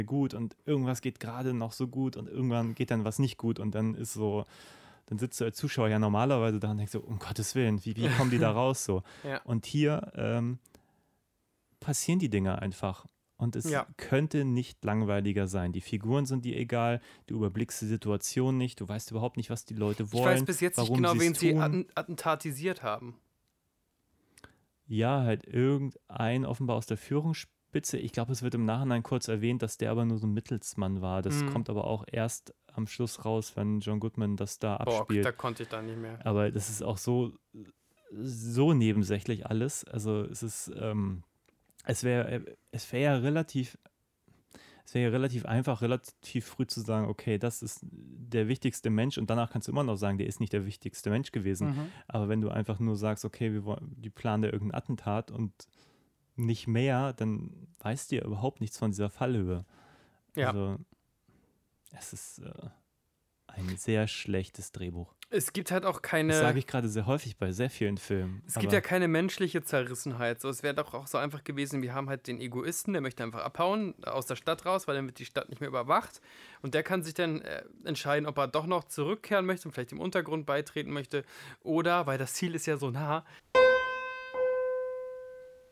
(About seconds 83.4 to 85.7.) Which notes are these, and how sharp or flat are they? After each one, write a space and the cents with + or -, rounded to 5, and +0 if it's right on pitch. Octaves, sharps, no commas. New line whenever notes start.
C5 -35
C5 -45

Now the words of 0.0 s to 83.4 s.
gut und irgendwas geht gerade noch so gut und irgendwann geht dann was nicht gut und dann ist so, dann sitzt du als Zuschauer ja normalerweise da und denkst so, um Gottes Willen, wie, wie kommen die da raus so? Ja. Und hier ähm, passieren die Dinge einfach. Und es Ja. könnte nicht langweiliger sein. Die Figuren sind dir egal, du überblickst die Situation nicht, du weißt überhaupt nicht, was die Leute Ich wollen. weiß bis jetzt nicht genau, wen sie tun. attentatisiert haben. Ja, halt irgendein offenbar aus der Führungsspitze. Ich glaube, es wird im Nachhinein kurz erwähnt, dass der aber nur so ein Mittelsmann war. Das Mhm. kommt aber auch erst am Schluss raus, wenn John Goodman das da Boah, abspielt. da konnte ich da nicht mehr. aber das ist auch so, so nebensächlich alles. Also es ist, ähm, es wäre es wäre ja relativ, es wäre ja relativ einfach, relativ früh zu sagen, okay, das ist der wichtigste Mensch und danach kannst du immer noch sagen, der ist nicht der wichtigste Mensch gewesen. Mhm. Aber wenn du einfach nur sagst, okay, wir wollen, die planen da irgendein Attentat und nicht mehr, dann weißt du ja überhaupt nichts von dieser Fallhöhe. Ja. Also es ist äh, ein sehr schlechtes Drehbuch. Es gibt halt auch keine. Das sage ich gerade sehr häufig bei sehr vielen Filmen. Es gibt ja keine menschliche Zerrissenheit. So, es wäre doch auch so einfach gewesen, wir haben halt den Egoisten, der möchte einfach abhauen, aus der Stadt raus, weil dann wird die Stadt nicht mehr überwacht. Und der kann sich dann äh, entscheiden, ob er doch noch zurückkehren möchte und vielleicht im Untergrund beitreten möchte. Oder, weil das Ziel ist ja so nah,